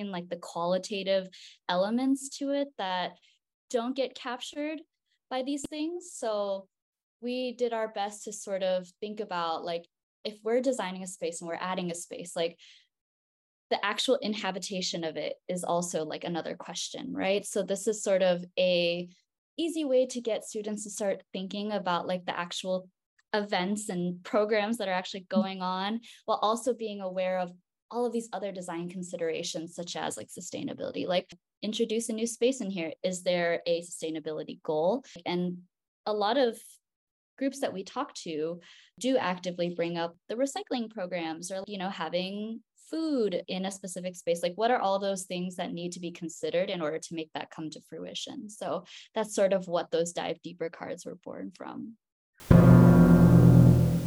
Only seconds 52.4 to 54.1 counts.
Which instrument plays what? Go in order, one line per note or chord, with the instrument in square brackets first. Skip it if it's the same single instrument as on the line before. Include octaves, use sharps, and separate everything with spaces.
[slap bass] E1 B2 F3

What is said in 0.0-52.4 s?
and like the qualitative elements to it that don't get captured by these things. So we did our best to sort of think about like if we're designing a space and we're adding a space like the actual inhabitation of it is also like another question right? So this is sort of a easy way to get students to start thinking about like the actual events and programs that are actually going on while also being aware of all of these other design considerations such as like sustainability. Like introduce a new space in here. Is there a sustainability goal? And a lot of groups that we talk to do actively bring up the recycling programs or you know having food in a specific space. Like what are all those things that need to be considered in order to make that come to fruition? So that's sort of what those dive deeper cards were born from